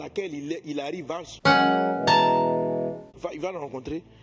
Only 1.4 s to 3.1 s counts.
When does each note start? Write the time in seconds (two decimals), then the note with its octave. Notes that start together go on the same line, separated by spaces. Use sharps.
1.45 F#3 G#3 A#3 C#4 F#5
1.94 B2 E3 G#3
2.07 A5 A#5